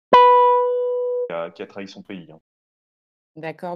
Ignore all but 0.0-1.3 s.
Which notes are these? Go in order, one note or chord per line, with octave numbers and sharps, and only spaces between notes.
B4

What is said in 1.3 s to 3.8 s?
a, trahi son pays. Hein. D'accord,